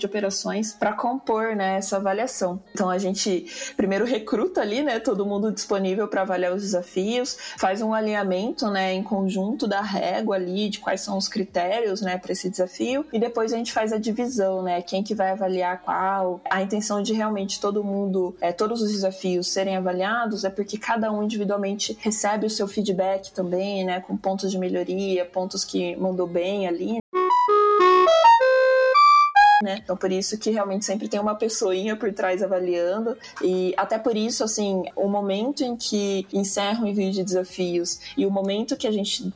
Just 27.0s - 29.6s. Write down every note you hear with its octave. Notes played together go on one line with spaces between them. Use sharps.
F#4
B5
G#4
F#4
E5
A#5
C5
D6
G#5